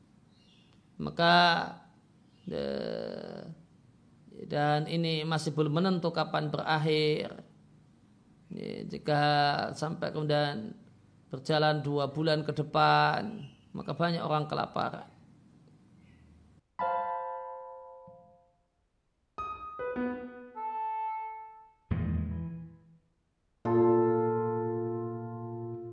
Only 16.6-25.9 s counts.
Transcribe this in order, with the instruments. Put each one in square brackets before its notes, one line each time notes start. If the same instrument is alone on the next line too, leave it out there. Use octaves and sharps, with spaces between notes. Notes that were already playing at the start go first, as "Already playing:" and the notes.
[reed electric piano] C5 F5 A5 B5
[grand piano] D#6
B4
B3
[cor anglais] A4
[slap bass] E2 A#2 D#3 G#3
E3
[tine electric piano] A#2 [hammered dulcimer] F4 A4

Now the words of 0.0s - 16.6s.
maka dan ini masih belum menentu kapan berakhir. Jika sampai kemudian berjalan dua bulan ke depan maka banyak orang kelaparan